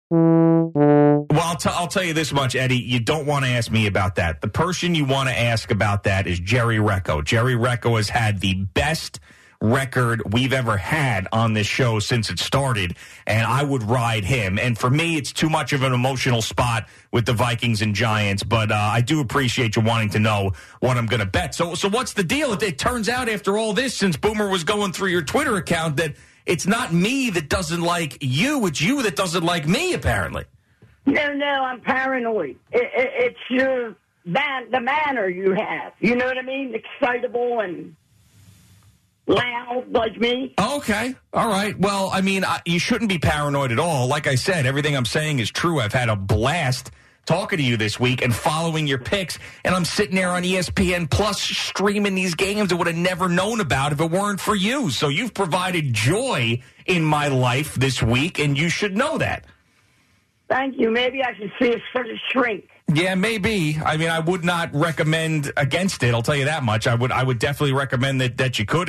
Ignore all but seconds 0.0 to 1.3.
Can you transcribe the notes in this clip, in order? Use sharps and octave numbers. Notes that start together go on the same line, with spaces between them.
E3
D3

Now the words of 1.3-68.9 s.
Well, I'll, t- I'll tell you this much, Eddie. You don't want to ask me about that. The person you want to ask about that is Jerry Recco. Jerry Recco has had the best record we've ever had on this show since it started, and I would ride him. And for me, it's too much of an emotional spot with the Vikings and Giants, but uh, I do appreciate you wanting to know what I'm going to bet. So, so what's the deal? It, turns out after all this, since Boomer was going through your Twitter account, that it's not me that doesn't like you; it's you that doesn't like me, apparently. No, no, I'm paranoid. It, it, it's your man, the manner you have. You know what I mean? Excitable and loud like me. Oh, okay. All right. Well, I mean, I, you shouldn't be paranoid at all. Like I said, everything I'm saying is true. I've had a blast talking to you this week and following your picks. And I'm sitting there on ESPN Plus streaming these games I would have never known about if it weren't for you. So you've provided joy in my life this week, and you should know that. Thank you. Maybe I should see it sort of shrink. Yeah, maybe. I mean, I would not recommend against it. I'll tell you that much. I would, I would definitely recommend that that you could.